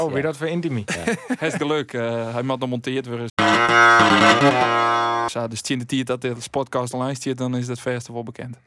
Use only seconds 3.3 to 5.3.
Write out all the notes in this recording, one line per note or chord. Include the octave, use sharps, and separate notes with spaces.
G#2
A#2
A#2
G#2
G2
G#2
A#2
C#3
B2
A#2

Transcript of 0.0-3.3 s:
oh, weer dat voor intimie. Het is geluk. eh, hij moet nog monteerd worden.